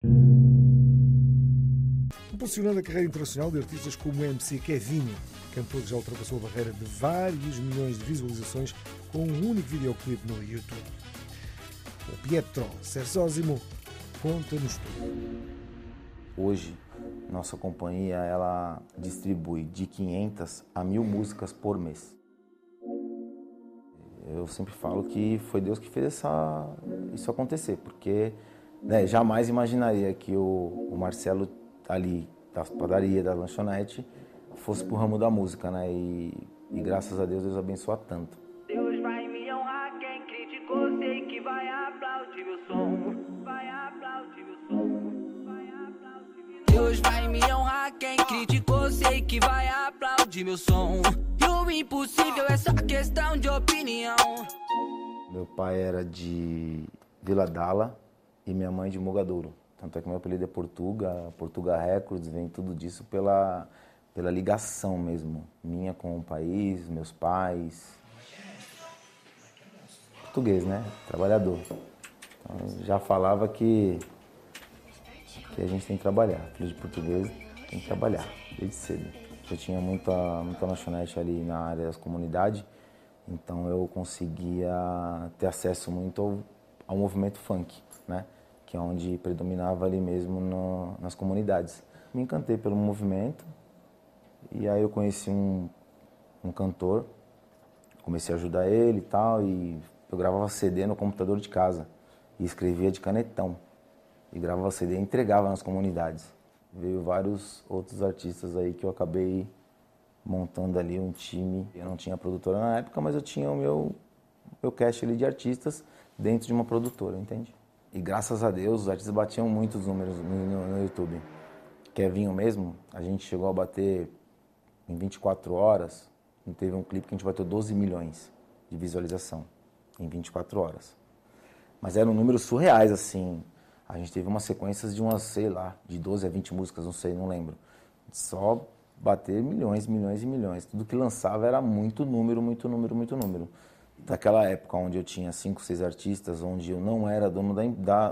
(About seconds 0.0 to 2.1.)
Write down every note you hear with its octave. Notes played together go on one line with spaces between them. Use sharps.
C2 A#2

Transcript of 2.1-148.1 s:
impulsionando a carreira internacional de artistas como o MC Kevinho, cantor que já ultrapassou a barreira de vários milhões de visualizações com um único videoclipe no YouTube. O Pietro Sersósimo conta-nos tudo. Hoje, nossa companhia ela distribui de 500 a 1000 músicas por mês. Eu sempre falo que foi Deus que fez essa, isso acontecer, porque né, jamais imaginaria que o, o Marcelo ali da padaria, da lanchonete, fosse pro ramo da música, né? E, e graças a Deus Deus abençoa tanto. Deus vai me honrar quem criticou, sei que vai aplaudir meu som. E o impossível é só questão de opinião. Meu pai era de Vila Dala e minha mãe de Mogadouro. Tanto é que meu apelido é Portuga, Portuga Records, vem tudo disso pela, pela ligação mesmo, minha com o país, meus pais. Português, né? Trabalhador. Então, já falava que, que a gente tem que trabalhar. Filho de português tem que trabalhar, desde cedo. Eu tinha muita, muita lanchonete ali na área das comunidades, então eu conseguia ter acesso muito ao, ao movimento funk, né? Que é onde predominava ali mesmo no, nas comunidades. Me encantei pelo movimento e aí eu conheci um, um cantor, comecei a ajudar ele e tal, e eu gravava CD no computador de casa e escrevia de canetão. E gravava CD e entregava nas comunidades. Veio vários outros artistas aí que eu acabei montando ali um time. Eu não tinha produtora na época, mas eu tinha o meu, meu cast ali de artistas dentro de uma produtora, entende? E graças a Deus os artistas batiam muitos números no, no, no YouTube. Kevinho mesmo, a gente chegou a bater em 24 horas, teve um clipe que a gente bateu 12 milhões de visualização em 24 horas. Mas eram números surreais, assim. A gente teve umas sequências de umas, sei lá, de 12 a 20 músicas, não sei, não lembro. Só bater milhões, milhões e milhões. Tudo que lançava era muito número, muito número, muito número. Daquela época onde eu tinha cinco, seis artistas, onde eu não era dono da, da,